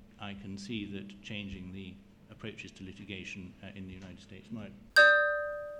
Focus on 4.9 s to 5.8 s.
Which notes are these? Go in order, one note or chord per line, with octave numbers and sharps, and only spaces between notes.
D5 D#6 G6